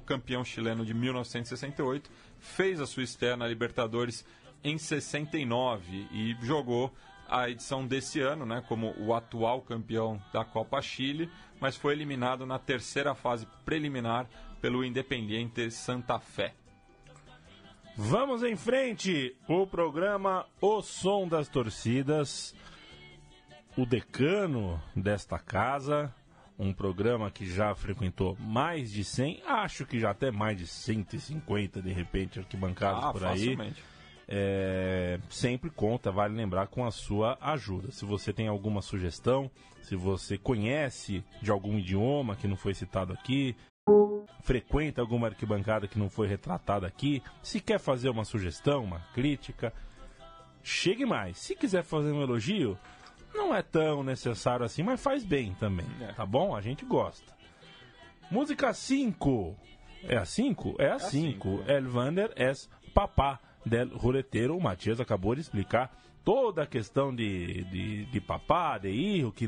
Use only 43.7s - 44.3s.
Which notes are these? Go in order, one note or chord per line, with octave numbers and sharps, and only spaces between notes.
G#3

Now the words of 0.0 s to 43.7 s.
campeão chileno de 1968, fez a sua estreia na Libertadores em 69 e jogou a edição desse ano, né, como o atual campeão da Copa Chile, mas foi eliminado na terceira fase preliminar pelo Independiente Santa Fé. Vamos em frente! O programa O Som das Torcidas, o decano desta casa, um programa que já frequentou mais de 100, acho que já até mais de 150 de repente arquibancadas Ah, por aí. facilmente. É, sempre conta, vale lembrar, com a sua ajuda. Se você tem alguma sugestão, se você conhece de algum idioma que não foi citado aqui,